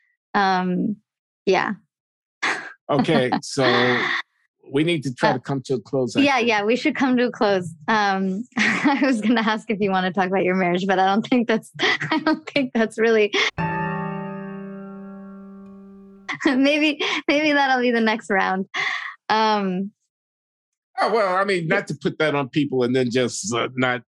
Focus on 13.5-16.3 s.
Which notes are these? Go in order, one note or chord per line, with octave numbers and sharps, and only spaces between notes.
E3 G3 C#5 D#5 A5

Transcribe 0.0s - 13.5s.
um, yeah. okay. So we need to try uh, to come to a close. Yeah, yeah, we should come to a close. Um, I was going to ask if you want to talk about your marriage, but I don't think that's. I don't think that's really.